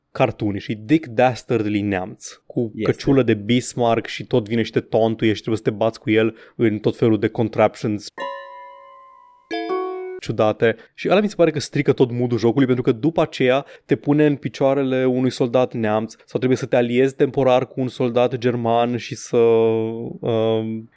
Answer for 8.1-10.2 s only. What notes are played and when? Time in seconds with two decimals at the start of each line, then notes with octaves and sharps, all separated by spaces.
8.18 C#5 B5 C6 A6 A#6
9.51 E4 A4 F5
9.69 F#4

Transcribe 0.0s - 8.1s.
cartuni și Dick Dastardly neamț cu Este. căciulă de Bismarck și tot vine și te tontuie și trebuie să te bați cu el în tot felul de contraptions